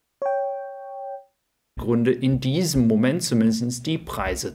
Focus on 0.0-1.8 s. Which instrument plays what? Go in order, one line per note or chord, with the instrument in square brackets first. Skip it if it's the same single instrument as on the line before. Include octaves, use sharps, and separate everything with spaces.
[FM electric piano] C#5 G5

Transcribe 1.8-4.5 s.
Gründe in diesem Moment zumindest die Preise